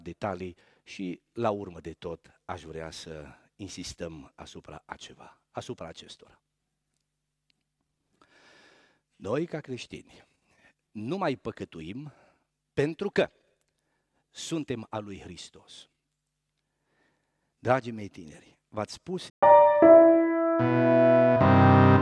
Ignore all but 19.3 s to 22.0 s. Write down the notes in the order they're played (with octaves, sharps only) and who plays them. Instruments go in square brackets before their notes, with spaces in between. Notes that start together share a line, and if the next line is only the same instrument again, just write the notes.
[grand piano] D5 A#5
E4
[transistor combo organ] B2
G2 C3 D#3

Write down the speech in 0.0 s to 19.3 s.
detalii și la urmă de tot aș vrea să insistăm asupra a ceva, asupra acestora. Noi, ca creștini, nu mai păcătuim pentru că suntem a lui Hristos. Dragii mei tineri, v-ați pus